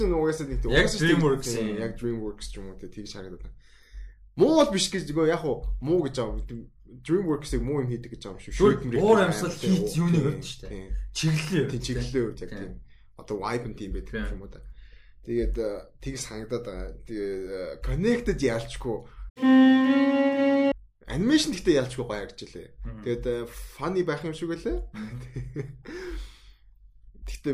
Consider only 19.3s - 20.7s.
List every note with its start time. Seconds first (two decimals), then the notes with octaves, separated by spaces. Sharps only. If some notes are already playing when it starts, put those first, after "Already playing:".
19.41 C4
19.87 C#4
20.35 C#4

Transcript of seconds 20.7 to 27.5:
анимашн гэхдээ ялчгүй гоё гэж лээ. Тэгээд э, funny байх юм шиг үлээ. Гэхдээ